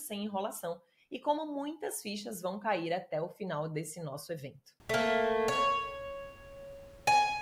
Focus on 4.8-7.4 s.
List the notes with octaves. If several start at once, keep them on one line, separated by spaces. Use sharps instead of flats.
A3 A#3
C#5
G#5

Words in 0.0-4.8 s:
e sem enrolação, e como muitas fichas vão cair até o final desse nosso evento.